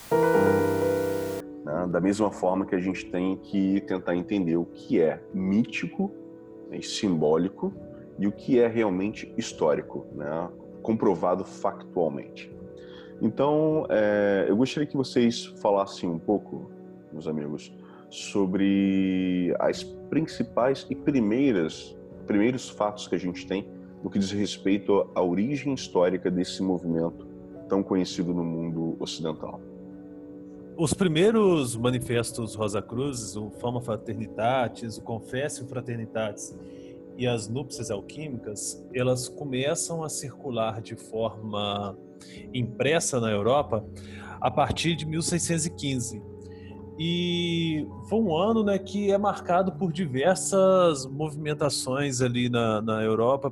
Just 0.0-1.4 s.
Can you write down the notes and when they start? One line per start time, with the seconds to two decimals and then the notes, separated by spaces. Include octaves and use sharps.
0.11 E3 A#4
0.23 B4
0.34 G2 A#4
0.46 A#4
0.59 G2
0.82 B4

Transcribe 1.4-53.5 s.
né, da mesma forma que a gente tem que tentar entender o que é mítico e simbólico e o que é realmente histórico, né, comprovado factualmente. Então, é, eu gostaria que vocês falassem um pouco, meus amigos, sobre as principais e primeiras primeiros fatos que a gente tem no que diz respeito à origem histórica desse movimento tão conhecido no mundo ocidental. Os primeiros manifestos Rosa Cruzes, o Fama Fraternitatis, o Confessio Fraternitatis e as núpcias alquímicas, elas começam a circular de forma impressa na Europa a partir de 1615. E foi um ano né, que é marcado por diversas movimentações ali na, na Europa,